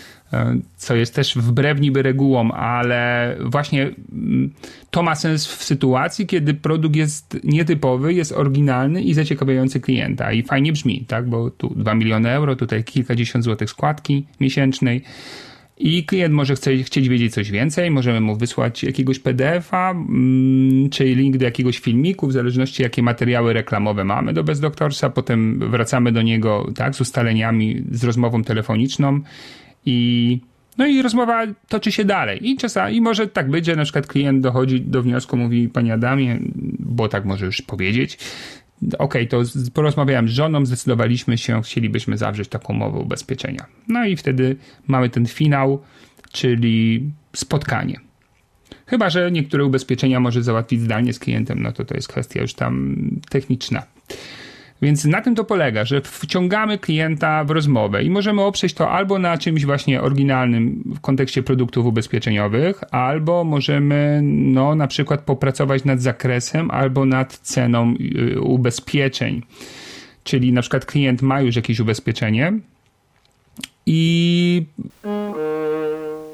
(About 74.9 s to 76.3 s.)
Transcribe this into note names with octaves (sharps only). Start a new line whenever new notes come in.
G#3
D#3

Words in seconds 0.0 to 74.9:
e, co jest też wbrew niby regułom, ale właśnie mm, to ma sens w sytuacji, kiedy produkt jest nietypowy, jest oryginalny i zaciekawiający klienta. I fajnie brzmi, tak, bo tu 2 miliony euro, tutaj kilkadziesiąt złotych składki miesięcznej, i klient może chce, chcieć wiedzieć coś więcej, możemy mu wysłać jakiegoś PDF-a, mm, czy link do jakiegoś filmiku, w zależności jakie materiały reklamowe mamy do Bezdoktorsa, potem wracamy do niego tak, z ustaleniami, z rozmową telefoniczną i no i rozmowa toczy się dalej. I czasami, i może tak być, że na przykład klient dochodzi do wniosku, mówi, panie Adamie, bo tak może już powiedzieć, okej, okay, to porozmawiałem z żoną, zdecydowaliśmy się, chcielibyśmy zawrzeć taką umowę ubezpieczenia. No i wtedy mamy ten finał, czyli spotkanie. Chyba, że niektóre ubezpieczenia może załatwić zdalnie z klientem, no to to jest kwestia już tam techniczna. Więc na tym to polega, że wciągamy klienta w rozmowę i możemy oprzeć to albo na czymś właśnie oryginalnym w kontekście produktów ubezpieczeniowych, albo możemy no, na przykład popracować nad zakresem albo nad ceną y, ubezpieczeń. Czyli na przykład klient ma już jakieś ubezpieczenie, i